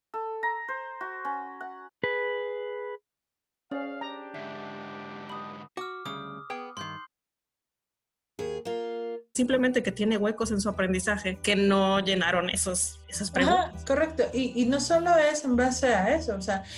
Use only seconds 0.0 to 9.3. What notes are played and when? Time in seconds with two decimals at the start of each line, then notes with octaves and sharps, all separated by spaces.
0.14 A4
0.43 A#5
0.68 C5
1.01 F#4
1.25 C#4
1.61 F#5
2.03 G#4 B4
3.71 C#4 G#4 C5 D5 F5
4.01 D4 G4 A#5
4.34 G#2 D3 E5
5.30 B5 D#6
5.77 F#4 D6 F6
6.06 D2 C#3 G3 D#6
6.50 B3 G#4 G5
6.77 G2 D#3 C6 G6 C7
8.39 D#2 G#4
8.65 A#3 F4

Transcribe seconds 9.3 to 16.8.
simplemente que tiene huecos en su aprendizaje que no llenaron esos, esas preguntas. correcto, y, y, no solo es en base a eso, o sea,